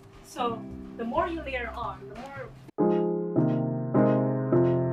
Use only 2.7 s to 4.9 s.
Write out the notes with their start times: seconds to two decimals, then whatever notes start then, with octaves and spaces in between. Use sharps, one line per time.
2.78 F3 G#3 D#4 G#4
3.36 C3 D#3 A#3
3.94 C3 G#3 C4 D#4 A#4
4.52 F2 C3 F3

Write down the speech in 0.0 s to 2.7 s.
so the more you layer on the more